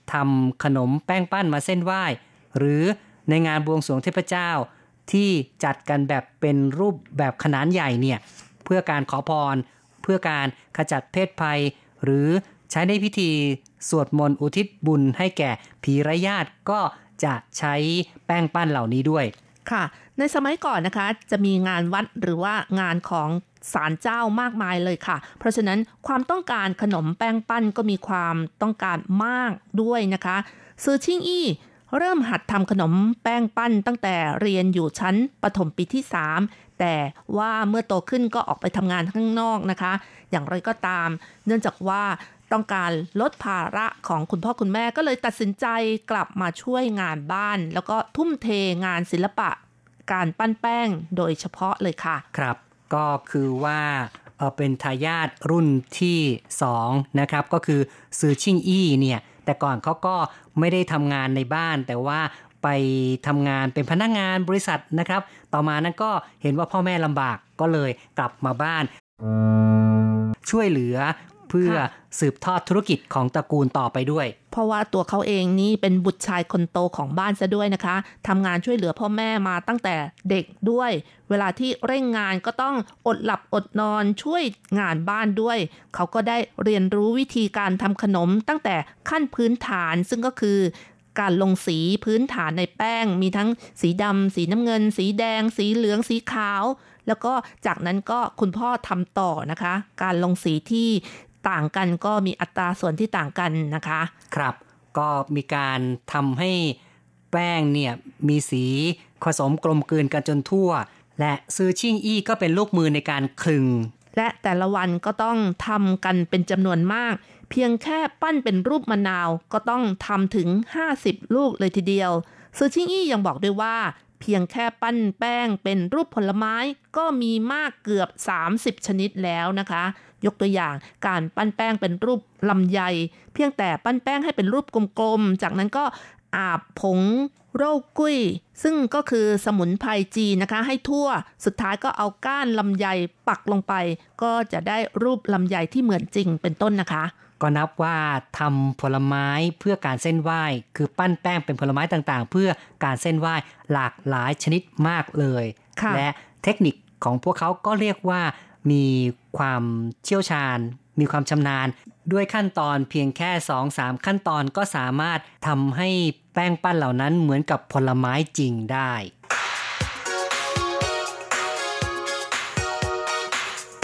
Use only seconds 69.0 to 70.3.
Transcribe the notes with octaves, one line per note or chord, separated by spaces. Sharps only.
A2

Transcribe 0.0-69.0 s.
ทำขนมแป้งปั้นมาเส้นไหว้หรือในงานบวงสรวงเทพเจ้าที่จัดกันแบบเป็นรูปแบบขนาดใหญ่เนี่ยเพื่อการขอพรเพื่อการขจัดเพศภัยหรือใช้ในพิธีสวดมนต์อุทิศบุญให้แก่ผีไร้ญาติก็จะใช้แป้งปั้นเหล่านี้ด้วยค่ะในสมัยก่อนนะคะจะมีงานวัดหรือว่างานของศาลเจ้ามากมายเลยค่ะ เพราะฉะนั้นความต้องการขนมแป้งปั้นก็มีความต้องการมากด้วยนะคะซือชิงอี้เริ่มหัดทำขนมแป้งปั้นตั้งแต่เรียนอยู่ชั้นประถมปีที่ 3 แต่ ว่าเมื่อโตขึ้นก็ออกไปทำงานข้างนอกนะคะอย่างไรก็ตามเนื่องจากว่าต้องการลดภาระของคุณพ่อคุณแม่ก็เลยตัดสินใจกลับมาช่วยงานบ้าน แล้วก็ทุ่มเทงานศิลปะการปั้นแป้งโดยเฉพาะเลยค่ะ ครับก็คือว่าเป็นทายาทรุ่นที่ 2 นะครับ ก็คือ ซือชิงอี้เนี่ย แต่ก่อนเขาก็ไม่ได้ทำงานในบ้าน แต่ว่าไปทำงานเป็นพนักงานบริษัทนะครับต่อมานั้นก็เห็นว่าพ่อแม่ลำบากก็เลยกลับมาบ้าน